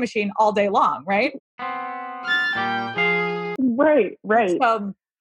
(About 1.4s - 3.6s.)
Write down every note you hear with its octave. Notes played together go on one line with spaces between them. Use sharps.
B3 C4
F6 A6
A#2 G3 G4 G5
F3 G#4 F5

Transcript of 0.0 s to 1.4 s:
machine all day long, right?